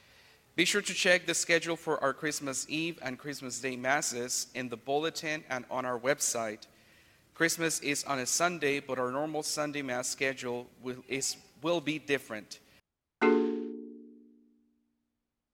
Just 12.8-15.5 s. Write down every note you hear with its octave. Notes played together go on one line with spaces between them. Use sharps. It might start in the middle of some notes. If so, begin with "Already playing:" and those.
A#3 D4 F4 F#4 G#4 A4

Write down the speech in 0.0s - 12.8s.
Be sure to check the schedule for our Christmas Eve and Christmas Day Masses in the bulletin and on our website. Christmas is on a Sunday, but our normal Sunday Mass schedule will, is, will be different.